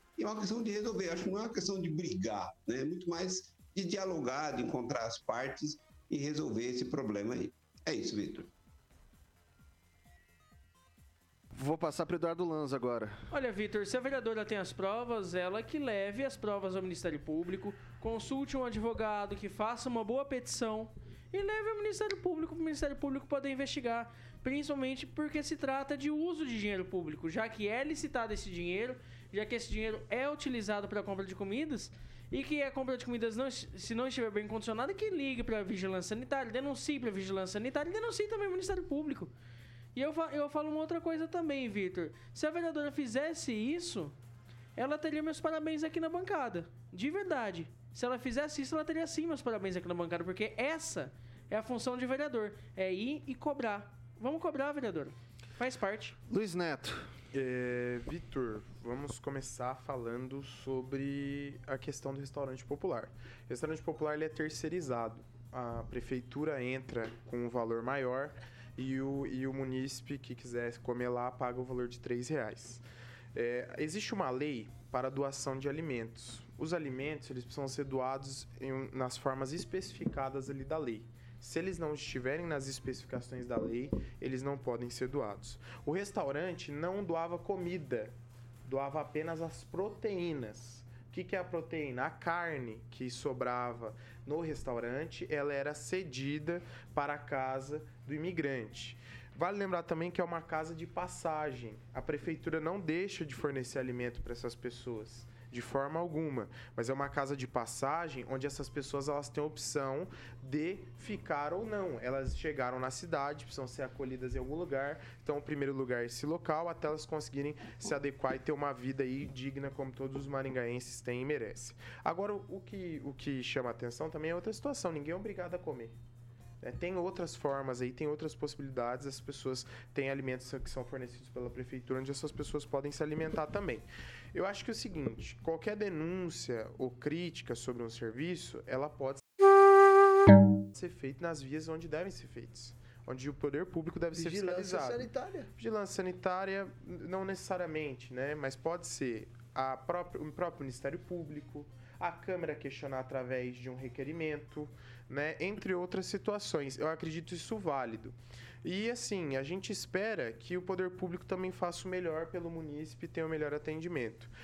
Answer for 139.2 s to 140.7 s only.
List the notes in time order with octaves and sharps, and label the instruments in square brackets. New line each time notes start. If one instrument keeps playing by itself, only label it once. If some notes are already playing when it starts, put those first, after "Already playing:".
[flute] G4
[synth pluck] G#2 G3